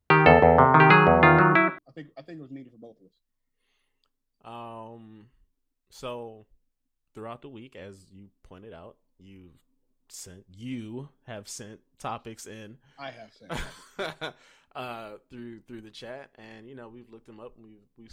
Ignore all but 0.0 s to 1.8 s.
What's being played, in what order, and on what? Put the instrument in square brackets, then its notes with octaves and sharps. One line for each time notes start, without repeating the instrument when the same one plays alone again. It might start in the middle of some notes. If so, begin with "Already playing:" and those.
[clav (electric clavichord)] D#3 G4
E2 A4
E2
C3
D#3
G4
F#3 G#4
E2
D#3 F4
F#3
E4